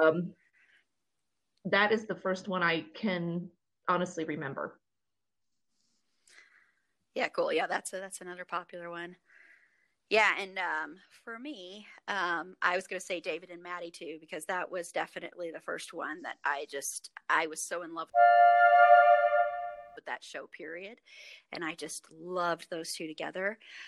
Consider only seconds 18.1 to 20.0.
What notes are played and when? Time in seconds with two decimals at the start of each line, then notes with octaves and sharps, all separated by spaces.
18.14 D5 F5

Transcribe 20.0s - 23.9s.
with that show. Period, and I just loved those two together.